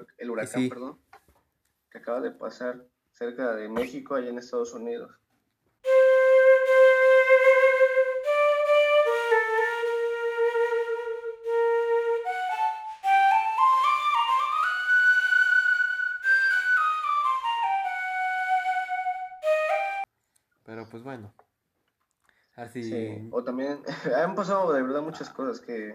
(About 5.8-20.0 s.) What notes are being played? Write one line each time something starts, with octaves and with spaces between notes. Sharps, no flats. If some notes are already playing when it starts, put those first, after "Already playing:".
C5
C5
D5
D5
A#4
A4
A#4
A#4
A#4
F#5
A5
G5
A5
C6
D6
A#5
C6
D6
D#6
F#6
G6
F#6
D#6
D6
C6
A#5
G5
F#5
D#5
G5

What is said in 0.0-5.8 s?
el huracán, perdón, que acaba de pasar cerca de México, allá en Estados Unidos.